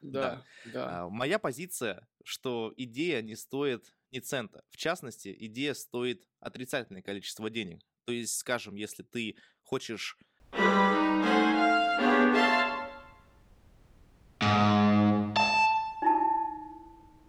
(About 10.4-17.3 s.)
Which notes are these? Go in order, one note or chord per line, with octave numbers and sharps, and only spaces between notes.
G3 G#3 B4 B5
D#4
A3 C#4 D#4 C5 F#5 G#5
F5
B3 D4 G4 G#4 C#5
C#5 E5 F5 A5 C6
G#2
A5
D#4 E4 A5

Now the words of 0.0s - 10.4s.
Да, да. да. А, моя позиция, что идея не стоит ни цента. В частности, идея стоит отрицательное количество денег. То есть, скажем, если ты хочешь,